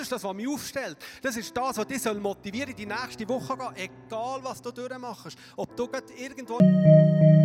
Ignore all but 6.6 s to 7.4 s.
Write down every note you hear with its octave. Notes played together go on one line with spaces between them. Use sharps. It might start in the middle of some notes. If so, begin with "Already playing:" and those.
Already playing: D#3 F#3 D#5
D#3
D#3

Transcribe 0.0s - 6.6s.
ist das, was mich aufstellt. Das ist das, was dich motivieren soll, die nächste Woche gehen. Egal, was du durchmachst. Ob du gerade irgendwo